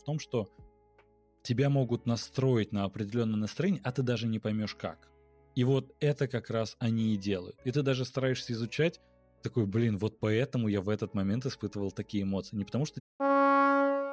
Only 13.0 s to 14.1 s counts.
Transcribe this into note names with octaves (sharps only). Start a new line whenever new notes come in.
C#4